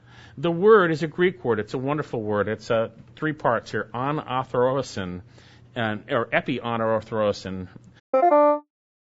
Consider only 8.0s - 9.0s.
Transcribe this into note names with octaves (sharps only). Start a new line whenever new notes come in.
C4
F4
D4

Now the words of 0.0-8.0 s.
The word is a Greek word. It's a wonderful word. It's uh, three parts here: anathorosin, and or epi anathorosin.